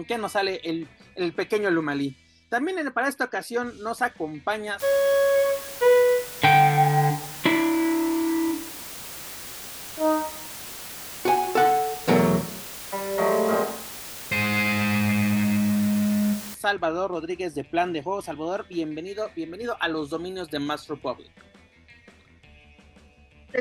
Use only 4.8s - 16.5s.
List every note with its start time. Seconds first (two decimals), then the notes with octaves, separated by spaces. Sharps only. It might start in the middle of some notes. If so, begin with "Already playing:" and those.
4.83 C#5
5.82 B4
6.43 D3 G5
7.45 D4 E4
9.99 D#4
11.25 F#4 G#5
11.55 A4 F#5
12.08 E2 B2 F#3 A3 A#4
12.92 G3
13.18 F3 F#3 G#3 A3
13.48 A#2 G#3 C4
14.32 G#3 C5